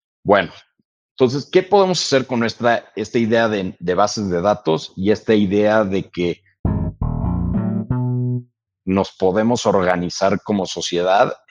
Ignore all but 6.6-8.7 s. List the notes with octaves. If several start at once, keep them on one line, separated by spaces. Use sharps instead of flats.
G#1 F2 A2 G#3
D#1
A#1 F2
A2 F#3 G3 A3
B2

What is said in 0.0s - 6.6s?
Bueno, entonces, ¿qué podemos hacer con nuestra, esta idea de, bases de datos y esta idea de que